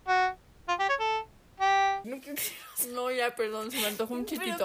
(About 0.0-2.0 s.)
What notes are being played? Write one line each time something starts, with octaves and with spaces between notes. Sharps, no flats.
F#4
F4
G4
C#5
A4
G4